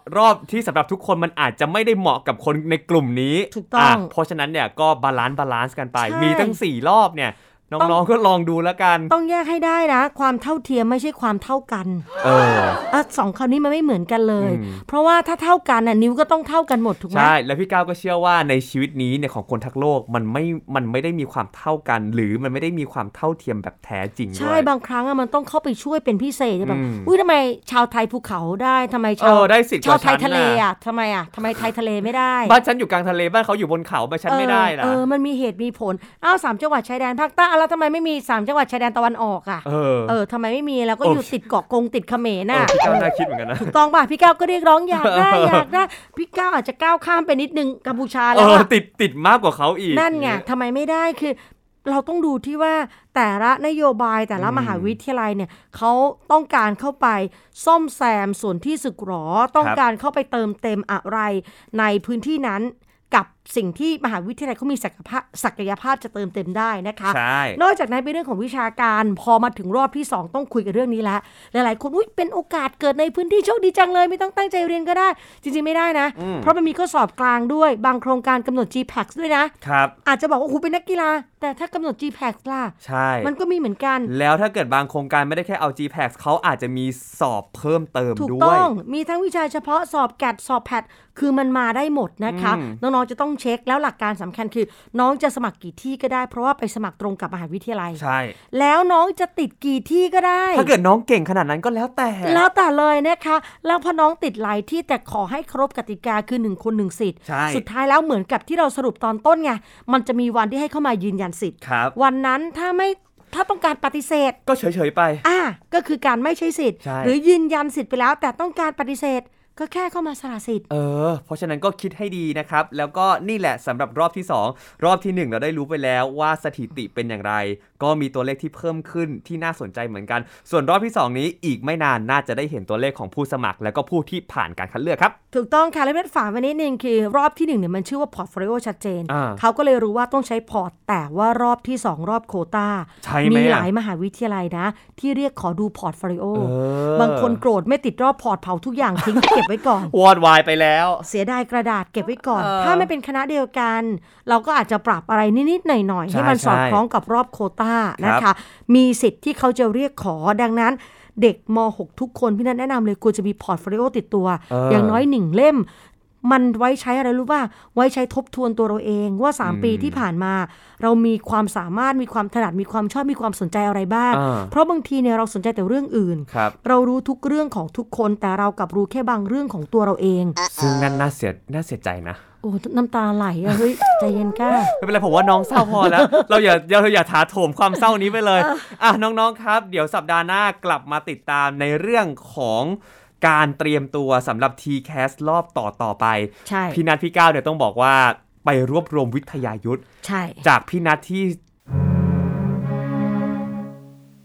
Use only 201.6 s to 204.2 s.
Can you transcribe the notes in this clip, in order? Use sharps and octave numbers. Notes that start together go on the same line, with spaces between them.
F2 C#3 G3
C#3 G#3 C#4